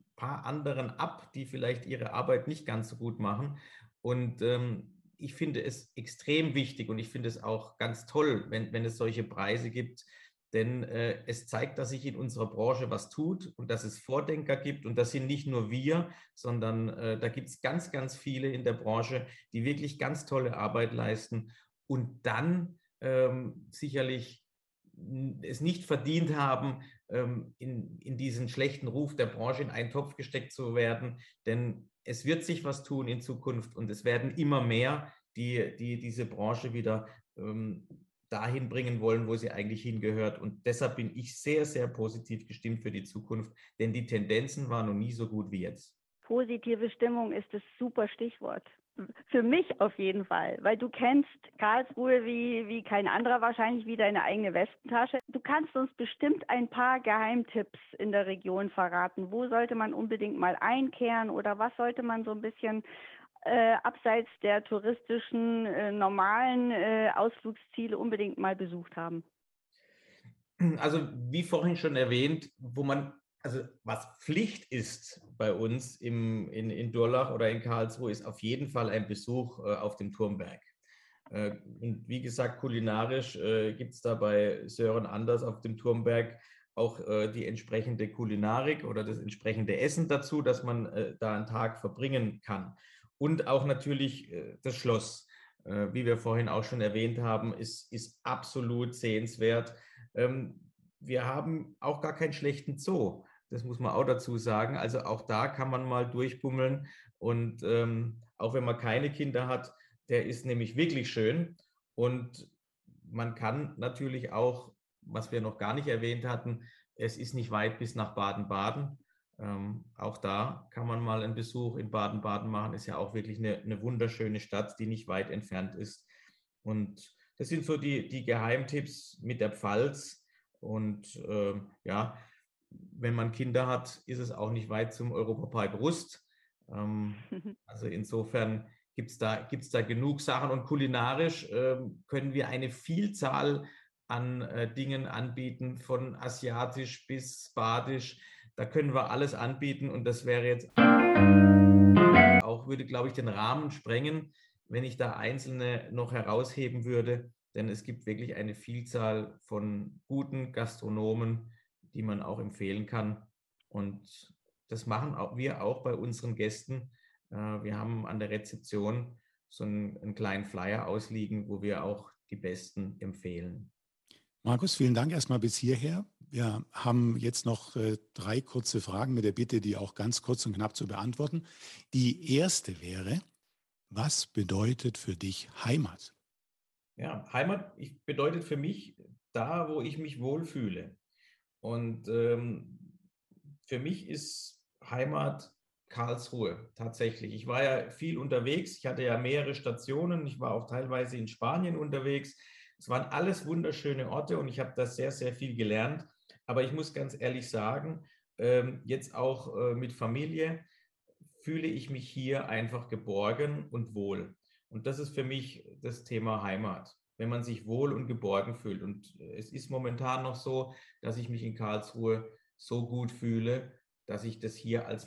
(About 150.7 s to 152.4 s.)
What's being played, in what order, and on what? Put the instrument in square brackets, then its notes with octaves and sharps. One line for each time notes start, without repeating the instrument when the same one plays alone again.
[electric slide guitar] A#3 C4 D4
F4
G2 D#4
F3 G#3
F#2 A#3 B3 F4 E5 F#5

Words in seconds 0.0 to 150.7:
paar anderen ab, die vielleicht ihre Arbeit nicht ganz so gut machen. Und ähm, ich finde es extrem wichtig und ich finde es auch ganz toll, wenn, wenn es solche Preise gibt, denn äh, es zeigt, dass sich in unserer Branche was tut und dass es Vordenker gibt. Und das sind nicht nur wir, sondern äh, da gibt es ganz, ganz viele in der Branche, die wirklich ganz tolle Arbeit leisten und dann ähm, sicherlich es nicht verdient haben, ähm, in, in diesen schlechten Ruf der Branche in einen Topf gesteckt zu werden. Denn es wird sich was tun in Zukunft und es werden immer mehr, die, die diese Branche wieder ähm, dahin bringen wollen, wo sie eigentlich hingehört. Und deshalb bin ich sehr, sehr positiv gestimmt für die Zukunft, denn die Tendenzen waren noch nie so gut wie jetzt. Positive Stimmung ist das super Stichwort. Für mich auf jeden Fall, weil du kennst Karlsruhe wie, wie kein anderer wahrscheinlich wie deine eigene Westentasche. Du kannst uns bestimmt ein paar Geheimtipps in der Region verraten. Wo sollte man unbedingt mal einkehren oder was sollte man so ein bisschen äh, abseits der touristischen äh, normalen äh, Ausflugsziele unbedingt mal besucht haben? Also wie vorhin schon erwähnt, wo man, also was Pflicht ist bei uns im, in, in Durlach oder in Karlsruhe, ist auf jeden Fall ein Besuch äh, auf dem Turmberg. Äh, und wie gesagt, kulinarisch äh, gibt es da bei Sören Anders auf dem Turmberg auch äh, die entsprechende Kulinarik oder das entsprechende Essen dazu, dass man äh, da einen Tag verbringen kann. Und auch natürlich äh, das Schloss, äh, wie wir vorhin auch schon erwähnt haben, ist, ist absolut sehenswert. Ähm, wir haben auch gar keinen schlechten Zoo. Das muss man auch dazu sagen. Also auch da kann man mal durchbummeln. Und ähm, auch wenn man keine Kinder hat, der ist nämlich wirklich schön. Und man kann natürlich auch, was wir noch gar nicht erwähnt hatten, es ist nicht weit bis nach Baden-Baden. Ähm, auch da kann man mal einen Besuch in Baden-Baden machen. Ist ja auch wirklich eine, eine, wunderschöne Stadt, die nicht weit entfernt ist. Und das sind so die, die Geheimtipps mit der Pfalz. Und äh, ja, wenn man Kinder hat, ist es auch nicht weit zum Europapark Brust. Ähm, also insofern gibt es da, gibt's da genug Sachen. Und kulinarisch äh, können wir eine Vielzahl an äh, Dingen anbieten, von asiatisch bis badisch. Da können wir alles anbieten und das wäre jetzt